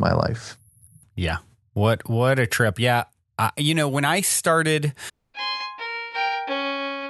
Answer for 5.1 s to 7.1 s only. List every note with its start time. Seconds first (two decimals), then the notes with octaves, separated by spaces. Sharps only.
5.34 G#5 C6
5.78 A#4
6.13 A#4 G5
6.47 C#4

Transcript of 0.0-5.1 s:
my life. Yeah. What what a trip. Yeah. Uh, you know, when I started,